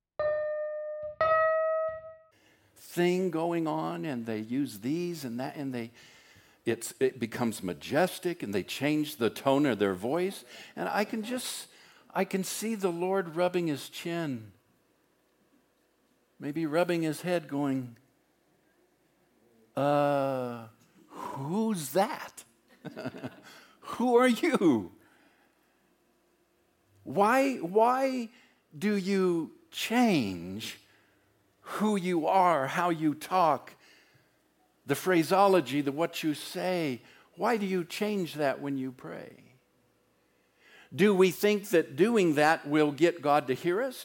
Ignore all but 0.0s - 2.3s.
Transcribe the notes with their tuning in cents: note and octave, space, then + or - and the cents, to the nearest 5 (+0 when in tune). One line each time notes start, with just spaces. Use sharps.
D#5 -45
D#5 +45